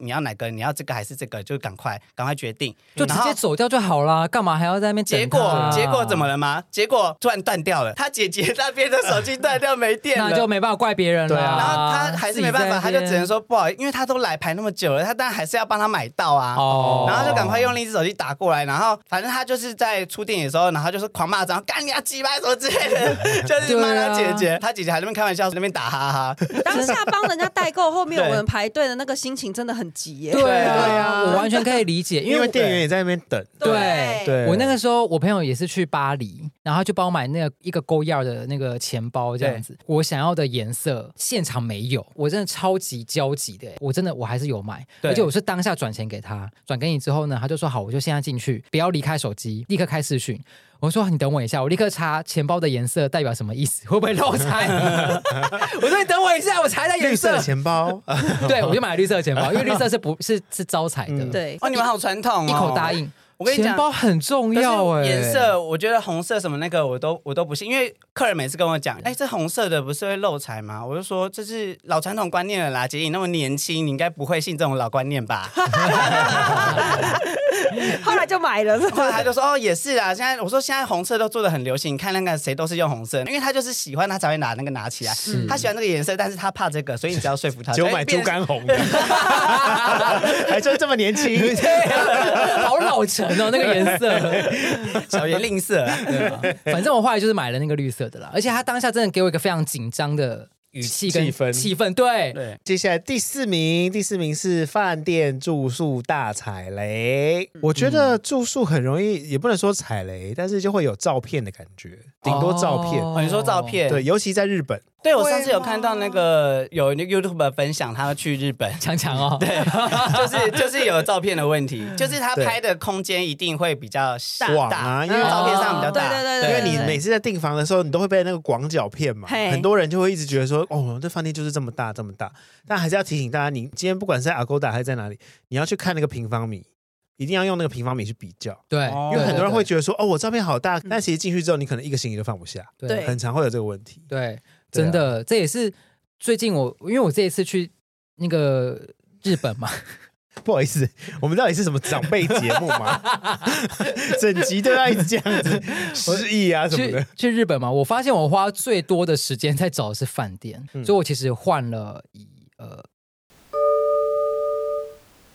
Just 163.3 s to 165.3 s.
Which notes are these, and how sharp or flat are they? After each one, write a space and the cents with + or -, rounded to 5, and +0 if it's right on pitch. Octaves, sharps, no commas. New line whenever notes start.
A4 +0 D5 -10 D#6 -40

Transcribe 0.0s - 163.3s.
你要哪个？你要这个还是这个？就赶快赶快决定，就直接走掉就好了，干嘛还要在那边？结果结果怎么了吗？结果突然断掉了，他姐姐那边的手机断掉没电了，那就没办法怪别人了。然后他还是没办法，他就只能说不好意思，因为他都来排那么久了，他当然还是要帮他买到啊。哦，然后就赶快用另一只手机打过来，然后反正他就是。在出电影的时候，然后就是狂骂脏，干你啊鸡巴什么之类的，就是骂他姐姐，他姐姐还在那边开玩笑，在那边打哈哈。当下帮人家代购，后面我们排队的那个心情真的很急耶。对啊，我完全可以理解，因为店员也在那边等。对对，我那个时候我朋友也是去巴黎，然后就帮我买那个一个 Goyard 的那个钱包这样子，我想要的颜色现场没有，我真的超级焦急的，我真的我还是有买，而且我是当下转钱给他，转给你之后呢，他就说好，我就现在进去，不要离开手机。立刻开视讯，我说你等我一下，我立刻查钱包的颜色代表什么意思，会不会漏财？我说你等我一下，我查一下颜色。绿色钱包，对，我就买了绿色钱包，因为绿色是不是是招财的。嗯、对，哦，你们好传统、哦，一口答应。我跟你讲，钱包很重要哎，颜色我觉得红色什么那个我都我都不信，因为客人每次跟我讲，哎，这红色的不是会漏财吗？我就说这是老传统观念了啦，姐你那么年轻，你应该不会信这种老观念吧？后来就买了，是吧？后来他就说哦也是啊，现在我说现在红色都做的很流行，你看那个谁都是用红色，因为他就是喜欢他才会拿那个拿起来，他喜欢那个颜色，但是他怕这个，所以你只要说服他，就买猪肝红的，还说这么年轻，好老成。哦，那个颜色，小爷吝啬， 对吧？反正我后来就是买了那个绿色的啦，而且他当下真的给我一个非常紧张的语气跟气氛，气氛对对。接下来第四名，第四名是饭店住宿大踩雷。我觉得住宿很容易，也不能说踩雷，但是就会有照片的感觉，顶多照片。哦，你说照片，对，尤其在日本。对，我上次有看到那个有 YouTube 分享，他去日本。强强哦， 对，就是就是有照片的问题，就是他拍的空间一定会比较广啊，因为照片上比较大，对对对，因为你每次在订房的时候，你都会被那个广角骗嘛，很多人就会一直觉得说，哦，这饭店就是这么大这么大，但还是要提醒大家，你今天不管是在 Agoda 还是在哪里，你要去看那个平方米，一定要用那个平方米去比较，对，因为很多人会觉得说，哦，我照片好大，但其实进去之后，你可能一个行李都放不下，对，很常会有这个问题，对。真的，这也是最近我，因为我这一次去那个日本嘛，不好意思，我们到底是什么长辈节目吗？整集都要一直这样子失忆啊什么的去。去日本嘛，我发现我花最多的时间在找的是饭店，嗯、所以我其实换了一呃，